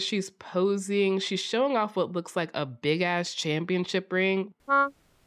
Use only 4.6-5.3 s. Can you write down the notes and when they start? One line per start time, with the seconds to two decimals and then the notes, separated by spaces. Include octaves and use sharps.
4.70 C#4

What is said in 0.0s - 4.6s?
She's posing. She's showing off what looks like a big ass championship ring.